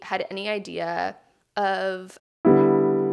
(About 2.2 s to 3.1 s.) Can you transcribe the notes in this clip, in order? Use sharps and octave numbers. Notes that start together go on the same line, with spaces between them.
D3 G3 B3 E4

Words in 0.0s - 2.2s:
had any idea of